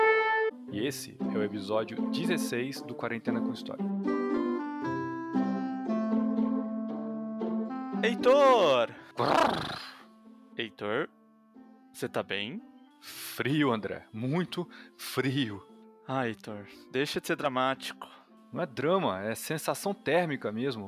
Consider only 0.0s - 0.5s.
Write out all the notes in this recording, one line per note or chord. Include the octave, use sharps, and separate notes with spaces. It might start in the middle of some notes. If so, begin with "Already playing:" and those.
Already playing: A4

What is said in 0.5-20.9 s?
E esse é o episódio 16 do Quarentena com História. Heitor! Heitor, você tá bem? Frio, André. Muito frio. Ah, Heitor, deixa de ser dramático. Não é drama, é sensação térmica mesmo.